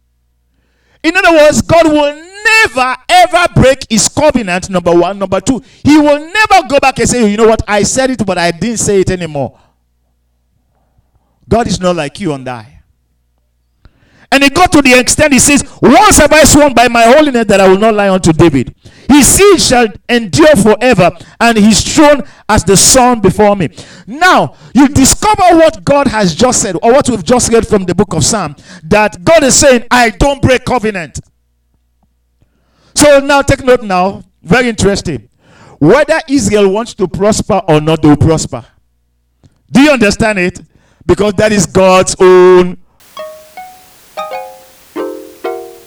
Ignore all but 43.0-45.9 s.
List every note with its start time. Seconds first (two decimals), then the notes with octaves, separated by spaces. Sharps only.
43.17 D#5 C#6
43.57 F#5
44.17 D#5 G5 G#5 D#6
44.31 C5 F#5 G#5
44.96 D#4 F4 G4 A4 C5
45.44 F4 G4 A#4 E5 F#5